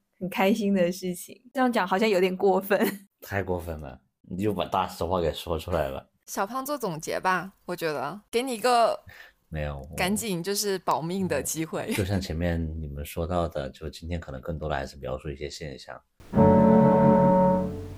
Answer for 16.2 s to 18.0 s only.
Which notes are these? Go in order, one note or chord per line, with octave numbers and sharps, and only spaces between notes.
F#1 D3 F#3 A3